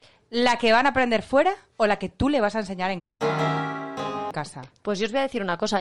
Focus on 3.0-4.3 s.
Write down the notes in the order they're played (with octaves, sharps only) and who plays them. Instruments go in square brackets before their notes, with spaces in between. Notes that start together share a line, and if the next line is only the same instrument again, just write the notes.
[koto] D#3 F#3 G3 C#4 E4 F4
C#4 G4 A#4 C5 E5
G#3 C4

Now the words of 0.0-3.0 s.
¿La que van a aprender fuera o la que tú le vas a enseñar en